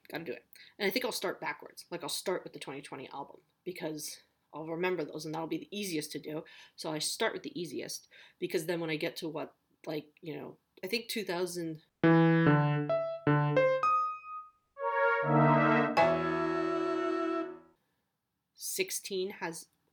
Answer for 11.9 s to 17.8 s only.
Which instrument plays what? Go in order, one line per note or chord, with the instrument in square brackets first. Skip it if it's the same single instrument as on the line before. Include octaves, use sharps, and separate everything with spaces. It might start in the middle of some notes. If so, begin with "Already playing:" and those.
[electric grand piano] E3
D3
E5
D3
C5
D#6
[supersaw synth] A#4 C#5
D3 A#3 D#4 E5
[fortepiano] E2 C#5 [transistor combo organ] E4 [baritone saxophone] F#4 [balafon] E5 G#5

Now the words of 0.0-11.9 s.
Gotta do it. And I think I'll start backwards. Like I'll start with the 2020 album because I'll remember those and that'll be the easiest to do. So I start with the easiest because then when I get to what, like, you know, I think